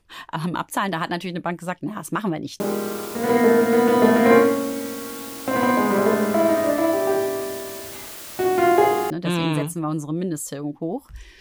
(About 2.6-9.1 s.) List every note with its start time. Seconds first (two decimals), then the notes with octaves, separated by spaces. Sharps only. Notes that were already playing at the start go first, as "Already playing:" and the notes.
Already playing: D#3 F3 G3 G#3
3.15 A#3
3.24 B3
3.29 A#3
3.44 A3
3.59 A#3
3.73 B3
3.88 B3
4.02 A3
4.16 A#3
4.26 C4
4.30 C#4
5.48 C4
5.56 B3
5.63 C4
5.77 G#3
5.91 G3
5.98 G#3
6.06 A3
6.34 E4
6.49 D#4
6.64 D4
6.78 E4
6.93 G4
7.07 G4
8.39 F#4
8.58 F4
8.78 G#4